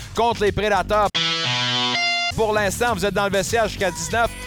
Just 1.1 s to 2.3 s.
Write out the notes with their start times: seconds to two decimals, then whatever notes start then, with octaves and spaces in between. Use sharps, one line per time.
1.15 E3
1.44 B2
1.95 F5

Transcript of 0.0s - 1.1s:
contre les Prédateurs.